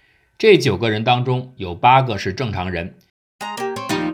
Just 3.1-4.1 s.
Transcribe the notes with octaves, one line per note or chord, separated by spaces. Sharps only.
G#3 A#5
A#3 G4
C4 C#5
D#2 F3 G3 D#4